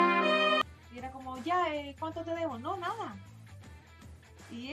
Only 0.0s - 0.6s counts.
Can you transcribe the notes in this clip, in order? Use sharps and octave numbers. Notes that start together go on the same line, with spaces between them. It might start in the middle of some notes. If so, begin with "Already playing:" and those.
Already playing: G3 C4 F4
D#5